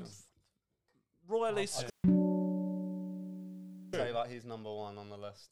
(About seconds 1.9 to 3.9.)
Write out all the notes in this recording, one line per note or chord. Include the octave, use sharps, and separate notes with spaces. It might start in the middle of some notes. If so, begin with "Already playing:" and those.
F#3 D4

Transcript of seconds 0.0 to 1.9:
I'm royally I'd screwed.